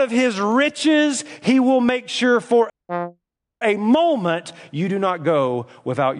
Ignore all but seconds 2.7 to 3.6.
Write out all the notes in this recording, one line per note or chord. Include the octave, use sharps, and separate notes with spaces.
F3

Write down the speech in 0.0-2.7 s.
of His riches, He will make sure for